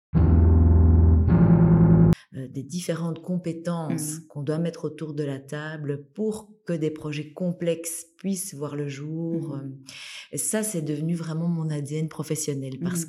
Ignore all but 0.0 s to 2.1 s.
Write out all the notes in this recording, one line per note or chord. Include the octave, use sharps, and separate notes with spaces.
E2 G#2 E3
A1 E3 F3 G#3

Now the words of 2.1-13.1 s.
des différentes compétences mhm. qu'on doit mettre autour de la table pour que des projets complexes puissent voir le jour. Mhm. Et ça, c'est devenu vraiment mon ADN professionnel parce mhm.